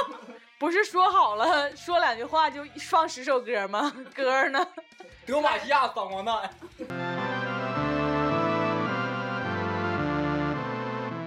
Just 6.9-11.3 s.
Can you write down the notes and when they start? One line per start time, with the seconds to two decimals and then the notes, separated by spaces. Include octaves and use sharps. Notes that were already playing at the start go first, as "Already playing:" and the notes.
Already playing: C3 F3
6.99 A5
7.18 B2 G3 C4 A5
7.32 G5
7.46 F5
7.60 E5
7.74 D2 D3 A3 C4
8.30 A2 E3 B3 D4
8.86 B2 G3 C4 F5
9.13 F5
9.41 G2 F3 A3 G5
9.56 B4
9.69 B4
9.84 F4
9.98 D2 D3 F3
10.53 B2 A3 C4
11.11 E3